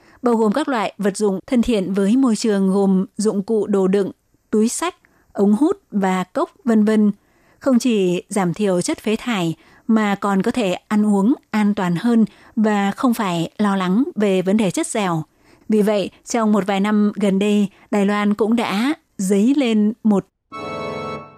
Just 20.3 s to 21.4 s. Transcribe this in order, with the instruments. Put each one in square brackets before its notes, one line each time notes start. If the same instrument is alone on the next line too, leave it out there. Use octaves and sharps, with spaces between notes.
[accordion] E2 G#2 D3 A3 C#6 E6